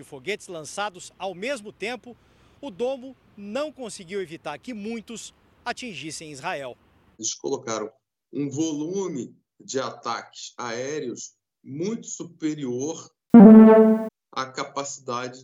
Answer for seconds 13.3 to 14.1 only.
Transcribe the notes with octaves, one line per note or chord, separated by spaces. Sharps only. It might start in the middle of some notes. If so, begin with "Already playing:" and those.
A#3
G3
A3